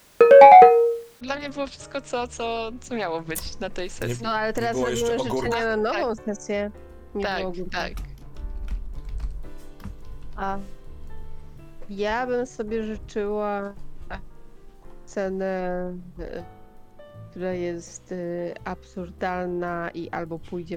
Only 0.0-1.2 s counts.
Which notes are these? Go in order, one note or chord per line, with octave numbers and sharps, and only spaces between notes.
A#4
C#5
G#5
F#5
A#4